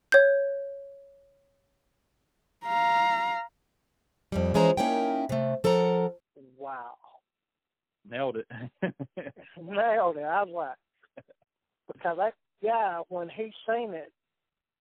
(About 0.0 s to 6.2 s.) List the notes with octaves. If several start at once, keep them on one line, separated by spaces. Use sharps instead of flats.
C#5 G6
F5 A#5
F2 A#2 G3
E3 F3 G#3 C#4 C5 A#5
A#3 C#4 D#4 E4 A#4 G5
C3 A3
F3 A4 A#4 F#5 A#5